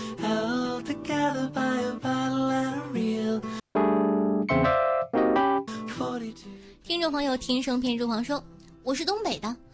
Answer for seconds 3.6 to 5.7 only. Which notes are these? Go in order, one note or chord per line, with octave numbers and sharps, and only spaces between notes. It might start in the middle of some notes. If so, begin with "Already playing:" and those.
G3 A3 D4 G#4
E2 C#3 C4 E5 C6 C#7
C5 D5 E5 F5 D6 E6
A#3 C4 D#4 F#4 G4 D#5
C#4 G4 G5 B5